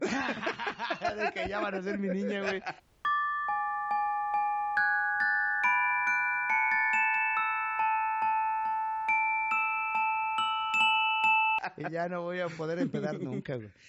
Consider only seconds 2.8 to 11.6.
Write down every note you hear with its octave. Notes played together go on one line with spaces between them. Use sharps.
D6 A6
G#5
G#5
G#5
F#6 G#6
F#6 A6
B5 D7
F#6 D7
A5 C#7
A6
A5 E7
E7
E6
A5
A5
A5
A5 D7
E6 E7
A5 E7
E6 F#7
E7
A5 F#7
A5 E7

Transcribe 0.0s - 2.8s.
de que ya van a ser mi niña, güey.